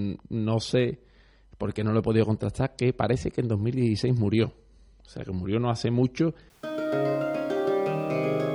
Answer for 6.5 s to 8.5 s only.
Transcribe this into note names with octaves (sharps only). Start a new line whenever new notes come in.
D#4
A#4
C#3
C5
F5
C#4
G4
G3
D#3
C3
G#4
C#5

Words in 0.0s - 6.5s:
no sé, porque no lo he podido contrastar, que parece que en 2016 murió. O sea, que murió no hace mucho